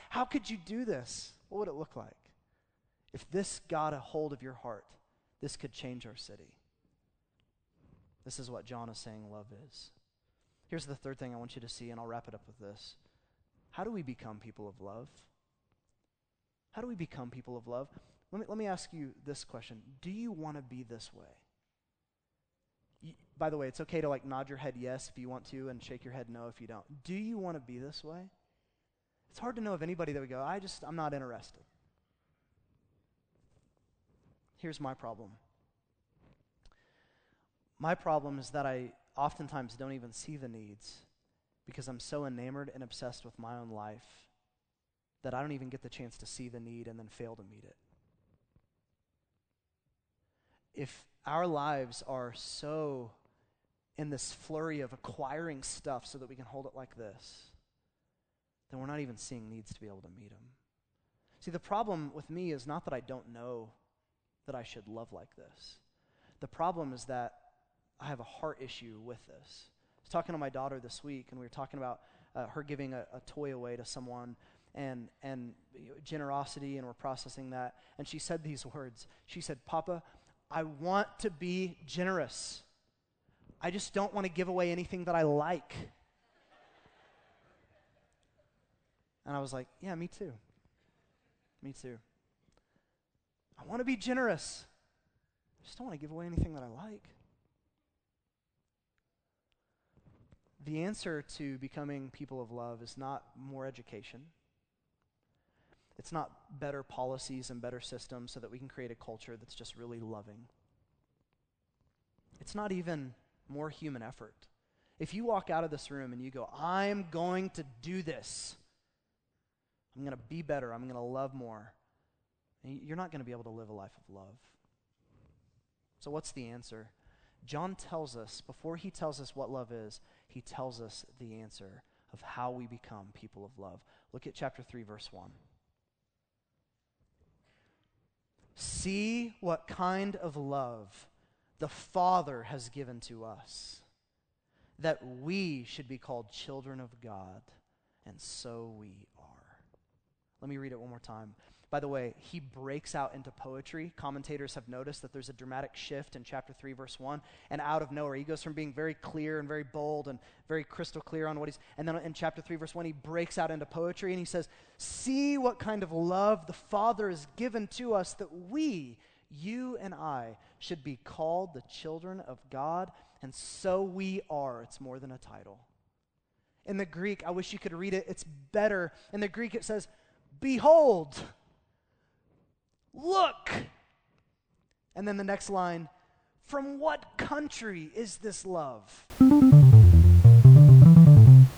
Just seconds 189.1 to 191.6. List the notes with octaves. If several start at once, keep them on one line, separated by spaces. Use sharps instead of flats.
C4
D4
C4
D3
C3
A2
F2
E2
F2
A#2
C3
D3
C3
D3
E3
E3
D3
A2
C3